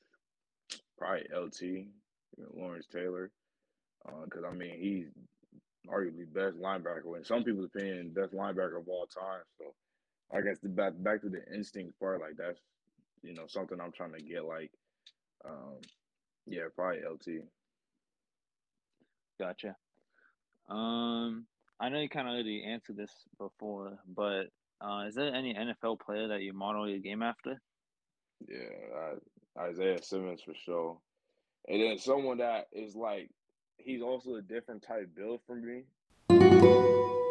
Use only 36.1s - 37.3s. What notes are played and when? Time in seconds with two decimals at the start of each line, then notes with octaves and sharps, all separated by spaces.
36.30 F4
36.40 F#4
36.51 F#4
36.62 B4